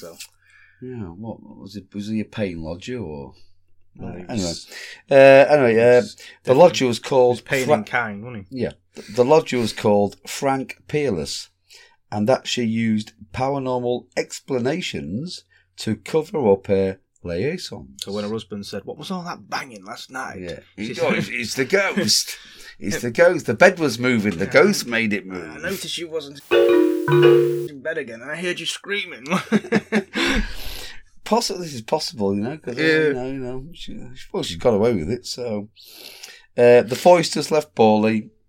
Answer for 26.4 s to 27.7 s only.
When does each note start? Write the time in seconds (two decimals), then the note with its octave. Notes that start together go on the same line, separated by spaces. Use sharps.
26.51 F4 G#4 A#4 C#5
26.69 D#4 F4
27.08 D3 F4
27.22 F4 G#4 A#4 B4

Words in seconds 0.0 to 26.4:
So Yeah, what was it? Was he a paying lodger or? well, Uh, he anyway, uh, anyway, uh, the lodger was he called. was paying Fra- in kind, wasn't he? yeah, the lodger was called Frank Peerless, and that she used paranormal explanations to cover up her liaisons. So when her husband said, "What was all that banging last night?" yeah, she it's, oh, it's- it's the ghost. It's the ghost. The bed was moving. The ghost made it move. I noticed you wasn't